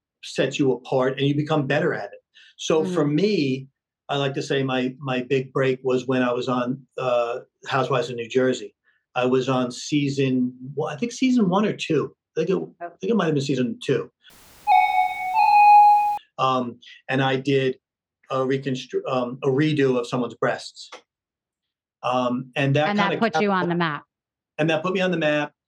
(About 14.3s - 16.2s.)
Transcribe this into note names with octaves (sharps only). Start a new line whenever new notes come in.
G#5
F#5
A5
G#5